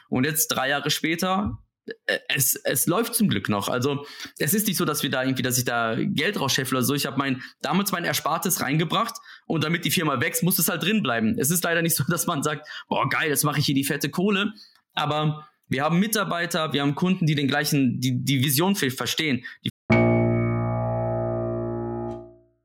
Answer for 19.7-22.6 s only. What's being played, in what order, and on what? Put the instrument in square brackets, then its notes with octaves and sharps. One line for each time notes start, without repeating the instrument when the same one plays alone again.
[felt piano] A#1 C#7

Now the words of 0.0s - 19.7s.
Und jetzt drei Jahre später, äh, es, es läuft zum Glück noch. Also es ist nicht so, dass wir da irgendwie, dass ich da Geld rausscheffle oder so. Ich habe mein damals mein Erspartes reingebracht und damit die Firma wächst, muss es halt drin bleiben. Es ist leider nicht so, dass man sagt, boah geil, jetzt mache ich hier die fette Kohle. Aber wir haben Mitarbeiter, wir haben Kunden, die den gleichen, die die Vision verstehen, die